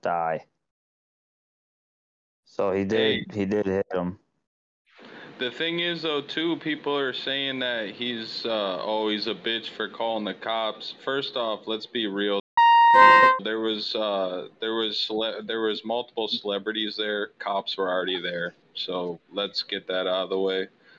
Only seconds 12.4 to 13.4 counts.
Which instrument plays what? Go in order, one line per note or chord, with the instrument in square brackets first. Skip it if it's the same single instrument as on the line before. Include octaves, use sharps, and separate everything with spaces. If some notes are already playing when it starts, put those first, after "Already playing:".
[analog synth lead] A#5
[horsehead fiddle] C5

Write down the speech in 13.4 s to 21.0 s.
There was uh, there was cele- there was multiple celebrities there. Cops were already there, so let's get that out of the way.